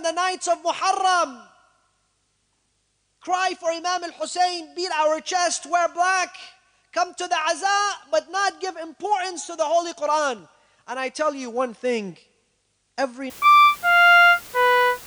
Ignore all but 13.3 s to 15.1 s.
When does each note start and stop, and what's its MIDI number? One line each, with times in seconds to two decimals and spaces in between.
13.43 13.71 86
13.85 14.33 77
14.55 14.92 71